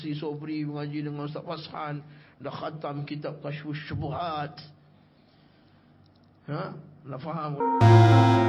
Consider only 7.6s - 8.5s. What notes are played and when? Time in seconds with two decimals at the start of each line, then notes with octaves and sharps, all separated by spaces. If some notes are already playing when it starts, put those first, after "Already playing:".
Already playing: C4 A#4
7.80 A2 F4
8.11 C4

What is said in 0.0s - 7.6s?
Asri Sobri mengaji dengan Ustaz Fashan dah khatam kitab Kashfus Syubuhat ha? Dah faham